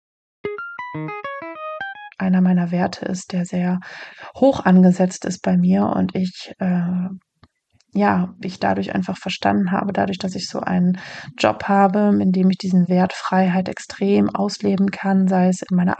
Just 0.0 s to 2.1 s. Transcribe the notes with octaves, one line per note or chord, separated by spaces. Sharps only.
G#4
F6
B5
D#3
G#4
C#5
E4
D#5
G5
G#5